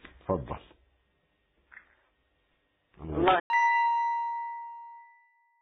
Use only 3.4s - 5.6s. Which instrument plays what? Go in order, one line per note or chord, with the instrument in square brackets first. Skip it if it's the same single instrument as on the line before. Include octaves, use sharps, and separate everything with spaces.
[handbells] A#5 B6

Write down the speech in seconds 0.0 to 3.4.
تفضل. الله